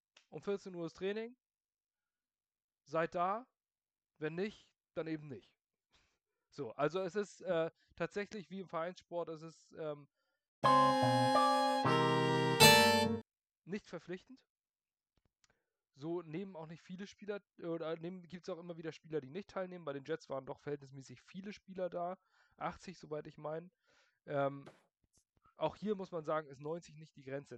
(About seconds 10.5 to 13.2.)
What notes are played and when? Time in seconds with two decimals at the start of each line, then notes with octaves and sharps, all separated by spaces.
10.64 C#2 C4 C#5 G#5 C6
11.02 B2
11.35 D5
11.85 C3 E3 G#3 G4 A#4
12.60 G2 A3 A#3 A4 D5